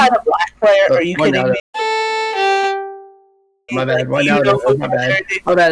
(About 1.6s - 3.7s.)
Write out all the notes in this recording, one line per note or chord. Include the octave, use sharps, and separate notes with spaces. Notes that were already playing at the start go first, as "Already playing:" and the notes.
A4
G4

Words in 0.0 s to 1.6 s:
not a black player. Are you One kidding me?